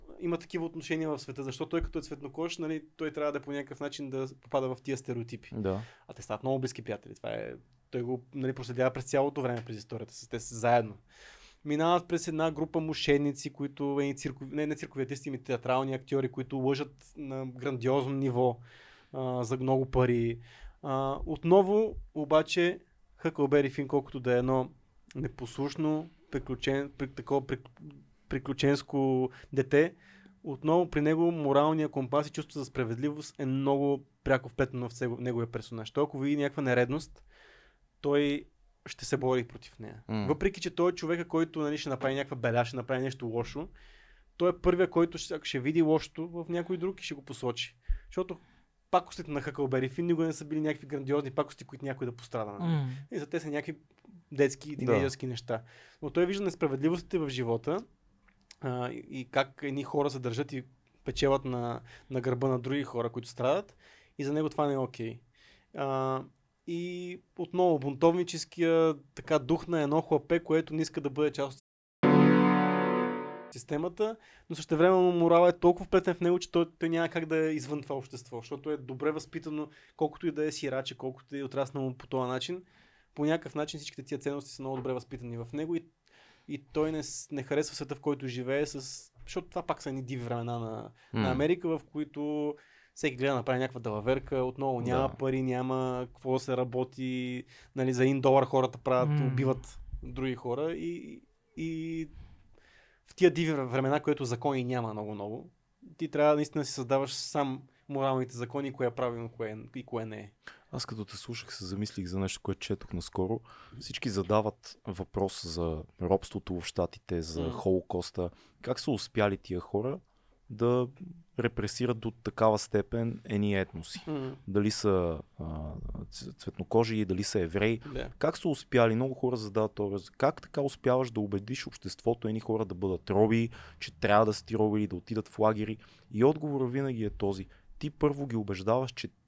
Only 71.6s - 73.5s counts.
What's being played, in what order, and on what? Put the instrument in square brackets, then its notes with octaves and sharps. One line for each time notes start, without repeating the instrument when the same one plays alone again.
[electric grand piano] D3 F#3 B3 F4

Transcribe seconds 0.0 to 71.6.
има такива отношения в света, защо той като е цветнокож, нали, той трябва да по някакъв начин да попада в тия стереотипи. Да. А те стават много близки приятели. Това е, той го нали, проследява през цялото време през историята с те са заедно. Минават през една група мошенници, които е, циркови, не, не циркови артисти, ми театрални актьори, които лъжат на грандиозно ниво а, за много пари. А, отново, обаче, Хъкълбери Фин, колкото да е едно непослушно, приключен, при, такова при, приключенско дете, отново при него моралния компас и чувство за справедливост е много пряко вплетено в него- неговия персонаж. Той ако види някаква нередност, той ще се бори против нея. М. Въпреки, че той е човека, който нали, ще направи някаква беля, ще направи нещо лошо, той е първия, който ще, ще види лошото в някой друг и ще го посочи. Защото пакостите на Хъкълбери Фин никога не са били някакви грандиозни пакости, които някой да пострада. М. И за те са някакви детски, тинейджърски неща. Но той вижда несправедливостите в живота а, и, как едни хора се държат и печелят на, на гърба на други хора, които страдат. И за него това не е окей. А, и отново бунтовническия така дух на едно хлапе, което не иска да бъде част от